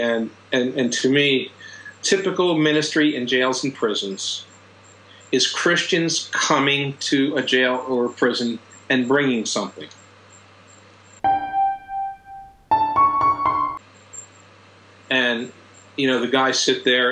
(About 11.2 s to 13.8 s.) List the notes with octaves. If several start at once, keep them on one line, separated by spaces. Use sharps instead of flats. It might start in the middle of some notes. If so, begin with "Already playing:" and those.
G5
A5
C#6
C#6
C6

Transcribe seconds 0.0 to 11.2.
and and and to me, typical ministry in jails and prisons is Christians coming to a jail or a prison and bringing something.